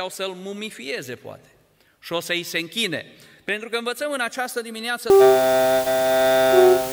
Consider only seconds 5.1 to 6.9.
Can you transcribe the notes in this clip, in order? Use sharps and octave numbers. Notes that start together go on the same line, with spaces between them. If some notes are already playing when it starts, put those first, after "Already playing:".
Already playing: G4
C3
C3
F#4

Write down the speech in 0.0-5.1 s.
o să-l mumifieze, poate. Și o să-i se închine. Pentru că învățăm în această dimineață,